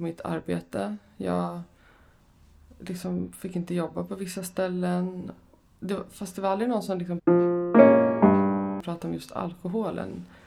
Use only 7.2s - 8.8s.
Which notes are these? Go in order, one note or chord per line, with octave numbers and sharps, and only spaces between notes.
F3
A#3 C#4
G2